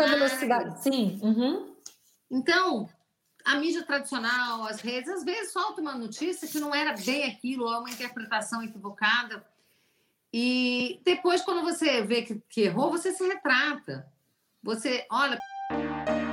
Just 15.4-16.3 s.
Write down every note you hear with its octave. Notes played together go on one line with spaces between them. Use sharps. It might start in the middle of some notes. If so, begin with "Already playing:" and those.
Already playing: G5
D#2 D#3 A#3 D4
D#2 D#3 A#3 D4 D#5